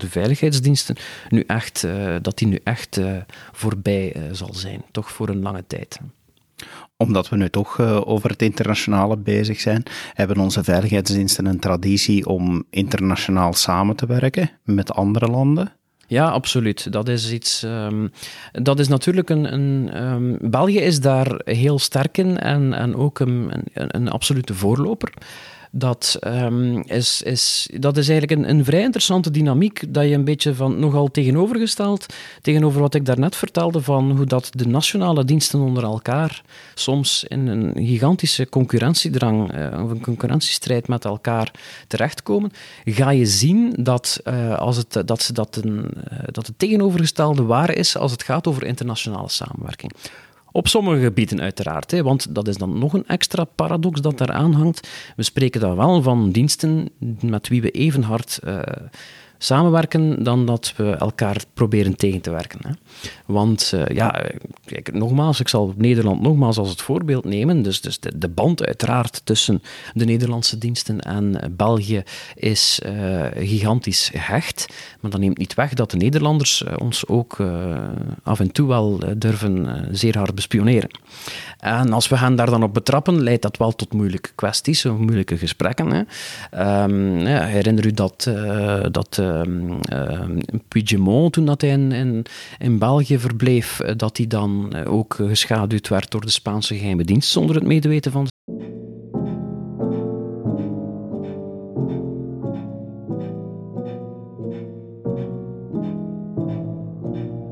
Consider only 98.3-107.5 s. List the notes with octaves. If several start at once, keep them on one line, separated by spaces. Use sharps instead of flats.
A#1 A#2 F#3 A3
E2 C3 F3 G#3 C4
A#2 F3 A3 C4
A1 G2 D#3 G#3 C#4
G2 D3 G3
C#2 C3 F3 A3
A2 F3 G#3 C#4 F4
A2 E3 G3 B3
A#2 F#3 B3
A2 F3 A#3
C2 B2 F#3 A#3
G2 E3 G#3
A#1 A2 E3
B1 A#2 F3